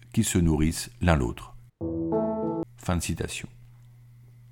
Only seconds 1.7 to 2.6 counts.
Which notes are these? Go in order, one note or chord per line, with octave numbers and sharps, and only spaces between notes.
E2
A3
E3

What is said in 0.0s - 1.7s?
qui se nourrissent l'un l'autre.